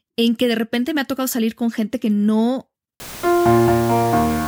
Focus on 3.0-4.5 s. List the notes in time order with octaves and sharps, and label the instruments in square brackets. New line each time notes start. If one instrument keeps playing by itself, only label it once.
[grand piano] F4
A#2
A#2
A#3
D#2